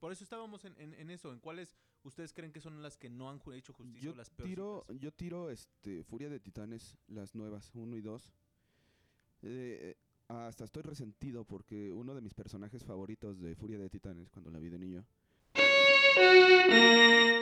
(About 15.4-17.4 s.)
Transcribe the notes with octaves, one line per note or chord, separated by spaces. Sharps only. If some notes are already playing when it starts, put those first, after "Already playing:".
C#5
F#4
A#3 A#6